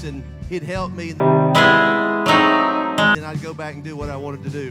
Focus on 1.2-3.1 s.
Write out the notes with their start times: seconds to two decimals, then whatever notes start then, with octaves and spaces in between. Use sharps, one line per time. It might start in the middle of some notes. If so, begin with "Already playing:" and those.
Already playing: C3 D#3 G3
1.55 G#3 B3 E4 G#4
2.26 F#3 A3 C4 D#4
2.98 G#3